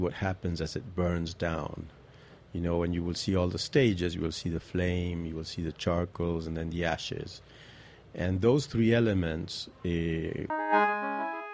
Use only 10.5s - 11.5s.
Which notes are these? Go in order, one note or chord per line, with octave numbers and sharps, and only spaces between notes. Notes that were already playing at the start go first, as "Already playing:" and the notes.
Already playing: D#4
G#4
G#3 G#5
G#3
C#4
E4
G#4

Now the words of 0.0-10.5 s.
what happens as it burns down. You know, and you will see all the stages. You will see the flame, you will see the charcoals, and then the ashes. And those three elements uh,